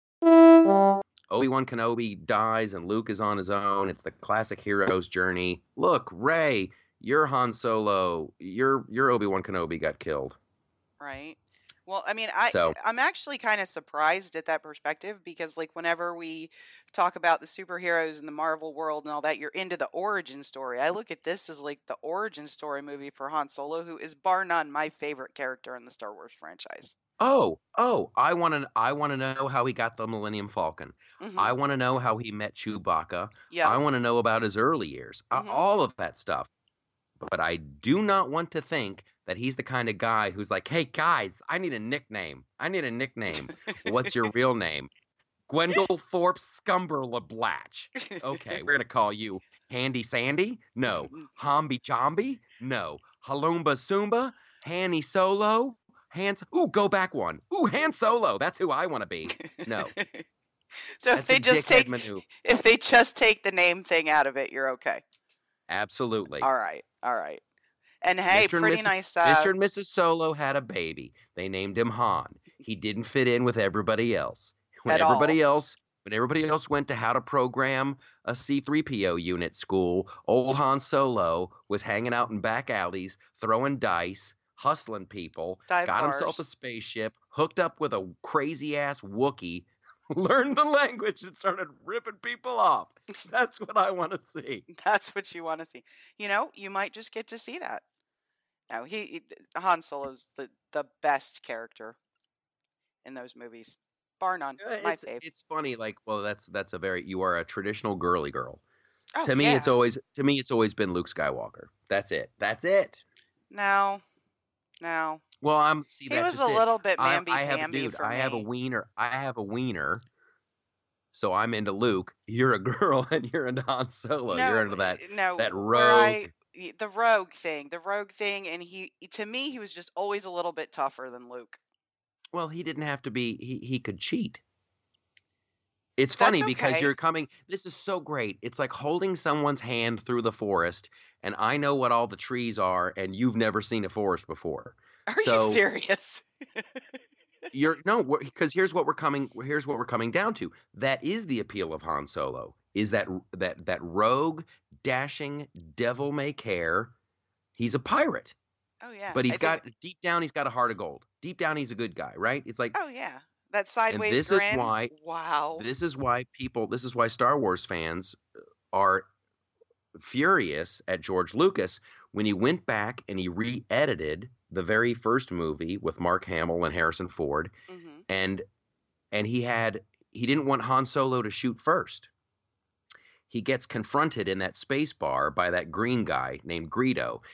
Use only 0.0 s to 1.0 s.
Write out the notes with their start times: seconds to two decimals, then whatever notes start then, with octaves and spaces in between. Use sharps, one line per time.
0.23 E4
0.66 G3